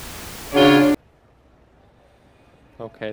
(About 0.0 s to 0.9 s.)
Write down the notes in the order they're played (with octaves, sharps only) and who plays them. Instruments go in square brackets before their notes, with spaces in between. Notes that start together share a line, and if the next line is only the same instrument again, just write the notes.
[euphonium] C#3 [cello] D4 [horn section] F4 F#4 C#5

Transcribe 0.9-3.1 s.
Okay